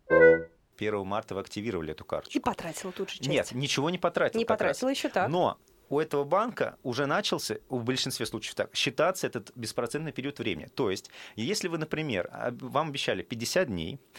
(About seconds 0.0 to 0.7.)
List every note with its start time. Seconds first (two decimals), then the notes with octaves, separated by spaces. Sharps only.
0.10 E2 C5
0.20 B4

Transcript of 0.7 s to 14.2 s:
1 марта вы активировали эту карточку. И потратил тут же часть. Нет, ничего не потратил. Не потратил еще так. Но у этого банка уже начался, в большинстве случаев так, считаться этот беспроцентный период времени. То есть, если вы, например, вам обещали 50 дней,